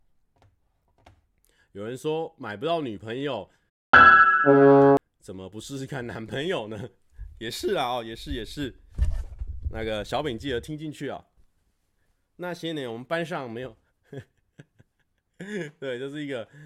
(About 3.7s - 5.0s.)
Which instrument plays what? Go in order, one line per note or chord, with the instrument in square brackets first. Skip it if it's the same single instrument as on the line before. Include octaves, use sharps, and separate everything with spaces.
[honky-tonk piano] E6 F#6 G#6
[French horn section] C#3